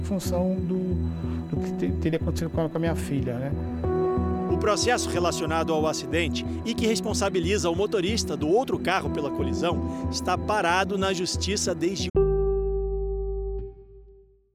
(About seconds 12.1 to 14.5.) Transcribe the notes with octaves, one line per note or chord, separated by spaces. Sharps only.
G#1 G4